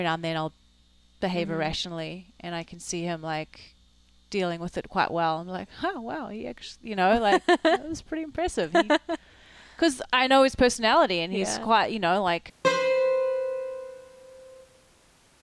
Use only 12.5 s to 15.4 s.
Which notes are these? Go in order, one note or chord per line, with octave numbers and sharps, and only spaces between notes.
B4 C5